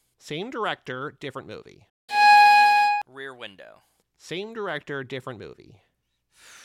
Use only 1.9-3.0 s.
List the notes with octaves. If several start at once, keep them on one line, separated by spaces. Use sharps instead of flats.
G#5